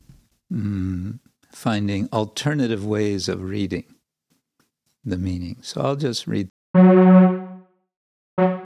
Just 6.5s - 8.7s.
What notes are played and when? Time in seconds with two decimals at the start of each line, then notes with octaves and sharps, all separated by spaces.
6.74 F#3
8.38 F#3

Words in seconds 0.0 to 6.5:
mm, finding alternative ways of reading. the meaning. So I'll just read